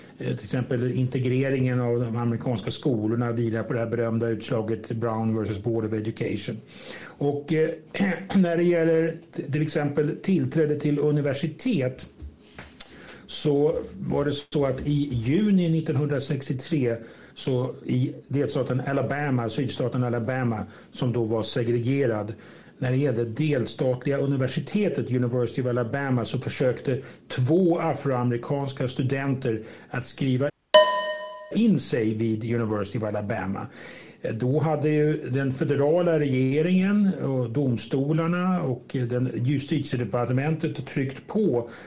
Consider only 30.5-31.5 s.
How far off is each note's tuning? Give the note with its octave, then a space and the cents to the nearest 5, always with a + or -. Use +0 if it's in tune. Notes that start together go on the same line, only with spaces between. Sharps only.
D#5 -20 B5 +25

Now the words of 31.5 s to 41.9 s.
in sig vid University of Alabama. Eh, då hade ju den federala regeringen och domstolarna och eh, den justitiedepartementet tryckt på